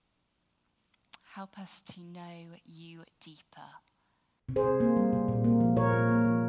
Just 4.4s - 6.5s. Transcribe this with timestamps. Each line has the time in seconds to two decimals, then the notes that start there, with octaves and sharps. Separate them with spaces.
4.49 C3
4.56 G#4 C5
4.64 C3
4.80 A#3
4.97 G3
5.13 C3
5.28 A#2
5.44 A#3
5.60 F3
5.76 A#2 A#4 C#5
5.93 A#2
6.09 A#3
6.25 F3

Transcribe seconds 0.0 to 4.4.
Help us to know you deeper